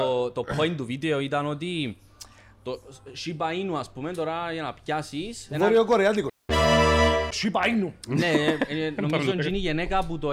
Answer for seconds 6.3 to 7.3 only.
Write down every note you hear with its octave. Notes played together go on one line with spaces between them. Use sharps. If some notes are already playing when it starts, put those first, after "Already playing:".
D#2 A#3 D5 E5 B5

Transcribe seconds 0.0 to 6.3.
το, το point του βίντεο ήταν ότι το Shiba Inu, ας πούμε, τώρα για να πιάσεις... ένα- Βόρειο-κορεάτικο.